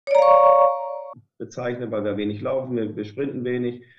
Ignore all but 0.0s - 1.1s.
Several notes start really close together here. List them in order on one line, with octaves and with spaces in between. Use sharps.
C#5 D5 A#5 F5 C#6